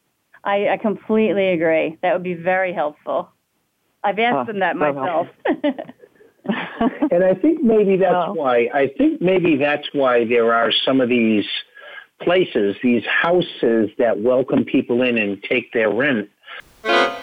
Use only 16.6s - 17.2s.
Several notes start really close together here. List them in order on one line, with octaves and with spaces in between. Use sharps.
A3 C#4 F4 B3 C3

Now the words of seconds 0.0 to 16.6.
I, I completely agree. That would be very helpful. I've asked uh, them that myself. and I think maybe that's oh. why I think maybe that's why there are some of these places, these houses that welcome people in and take their rent.